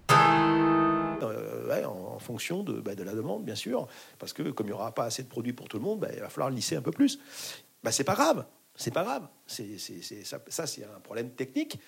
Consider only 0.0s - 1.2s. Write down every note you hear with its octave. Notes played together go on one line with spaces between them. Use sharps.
D#3 E3 G#3 A3